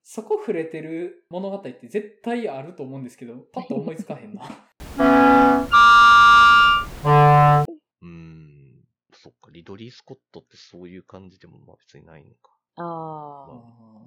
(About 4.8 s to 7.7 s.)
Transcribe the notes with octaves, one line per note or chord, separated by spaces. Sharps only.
E3 B3 C#4
D6 F6
D3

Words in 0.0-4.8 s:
そこ触れてる物語って絶対あると思うんですけど、パッと思いつかへんな。